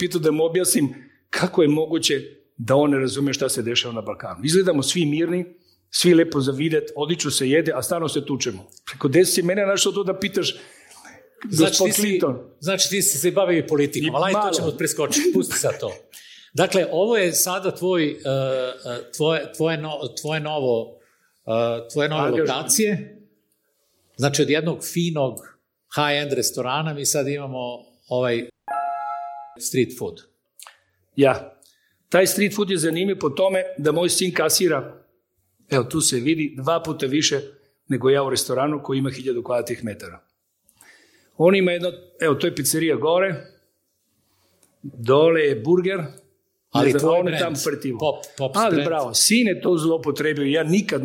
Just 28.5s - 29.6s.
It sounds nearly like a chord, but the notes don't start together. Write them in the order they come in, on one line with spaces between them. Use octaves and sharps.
G#5 F5 E6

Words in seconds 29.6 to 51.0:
street food. Ja. Taj street food je zanimljiv po tome da moj sin kasira, evo tu se vidi, dva puta više nego ja u restoranu koji ima 1000 kvadratnih metara. On ima jedno, evo to je pizzerija gore, dole je burger, Ali ne znam, tvoj on je brand, tamo fertivo. Pop- Pops Ali brand. bravo, sin je to zlopotrebio, ja nikad